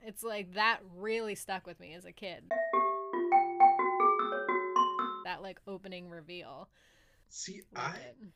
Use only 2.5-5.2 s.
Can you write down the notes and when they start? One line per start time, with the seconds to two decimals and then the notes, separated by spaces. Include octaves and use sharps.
2.51 E5
2.73 G4
3.13 F4
3.32 G5
3.60 G5
3.79 F#4
4.00 G#4
4.19 E6
4.32 C#5
4.49 F#4
4.76 C6
4.99 E6